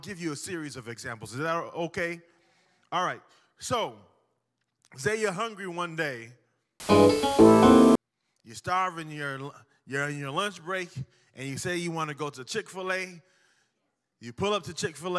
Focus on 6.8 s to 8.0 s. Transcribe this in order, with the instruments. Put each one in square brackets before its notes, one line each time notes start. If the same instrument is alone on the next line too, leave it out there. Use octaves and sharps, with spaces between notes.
[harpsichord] G2 E3 G#3
A4
C#4
[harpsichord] A1 [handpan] E4 G4 A4
[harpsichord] D#2 C4 F#5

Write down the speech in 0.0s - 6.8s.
give you a series of examples. Is that okay? All right. So, say you're hungry one day,